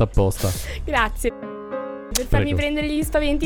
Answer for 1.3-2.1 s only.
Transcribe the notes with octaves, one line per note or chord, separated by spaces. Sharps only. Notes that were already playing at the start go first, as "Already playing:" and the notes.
Already playing: G#3 C#4 G#4 C5
G#3
C#4 G#4 C5